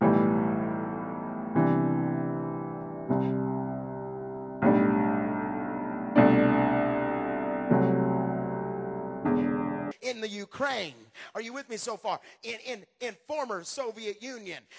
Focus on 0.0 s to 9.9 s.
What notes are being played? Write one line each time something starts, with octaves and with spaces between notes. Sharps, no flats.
B1 A2 E3 G3
C2 C3 E3 B3 D4
C2 C3 G3
B1 A2 G3 D4
C2 B2 A3 D4
C2 C3 F#3 A3
E1 E2 D3